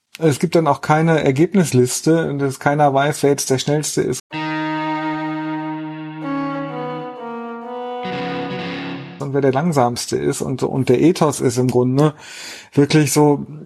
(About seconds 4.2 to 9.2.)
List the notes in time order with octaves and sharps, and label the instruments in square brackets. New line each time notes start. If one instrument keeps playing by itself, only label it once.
[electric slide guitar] D#3 [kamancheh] D#4
[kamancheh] C#4
B3
A#3
B3
[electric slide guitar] F#3
C#3 F3
F#3
C#3 F3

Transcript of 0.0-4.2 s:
Es gibt dann auch keine Ergebnisliste und dass keiner weiß, wer jetzt der schnellste ist